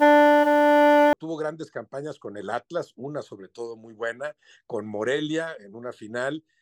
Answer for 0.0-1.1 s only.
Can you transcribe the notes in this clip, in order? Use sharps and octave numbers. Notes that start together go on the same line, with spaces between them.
D4
D4